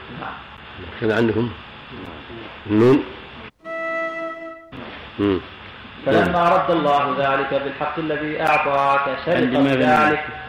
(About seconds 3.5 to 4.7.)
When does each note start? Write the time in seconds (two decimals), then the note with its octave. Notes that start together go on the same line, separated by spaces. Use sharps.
3.64 E4 E5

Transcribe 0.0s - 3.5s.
نعم كذا عندكم النون؟